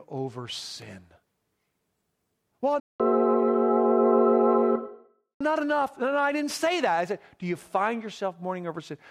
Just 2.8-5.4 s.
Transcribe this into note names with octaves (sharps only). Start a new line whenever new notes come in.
A#3 F#4 G#4 C5 E5